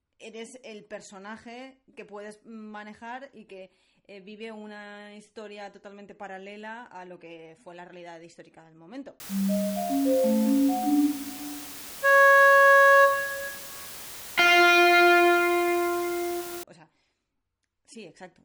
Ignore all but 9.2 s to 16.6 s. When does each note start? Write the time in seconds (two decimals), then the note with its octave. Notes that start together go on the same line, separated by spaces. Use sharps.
9.29 G3
9.49 D#5
9.76 F5
9.90 C#4
10.05 C5
10.24 A3
10.46 C#4
10.69 F#5
10.83 D4
12.04 C#5
14.39 F4 F5